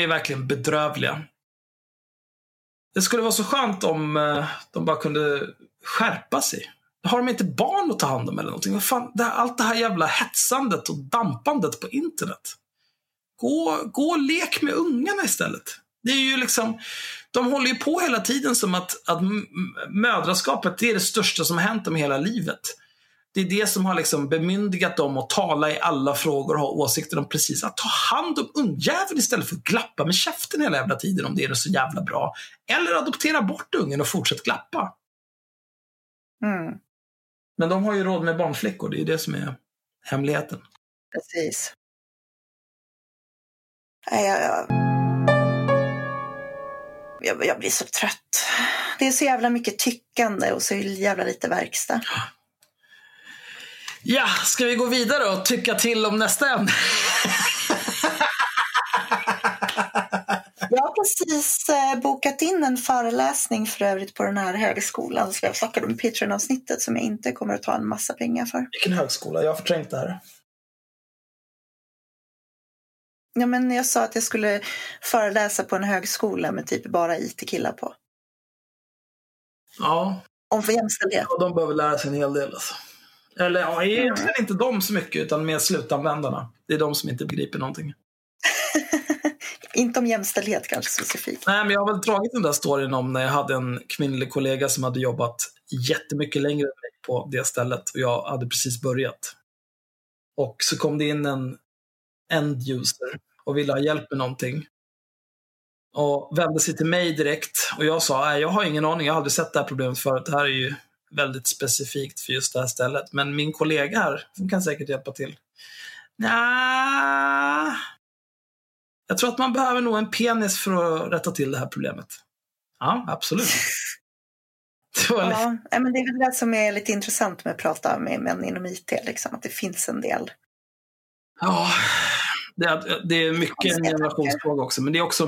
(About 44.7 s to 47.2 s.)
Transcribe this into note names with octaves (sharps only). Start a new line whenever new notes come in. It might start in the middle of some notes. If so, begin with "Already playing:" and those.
Already playing: C3 F3 A3 G#5
D5
C#5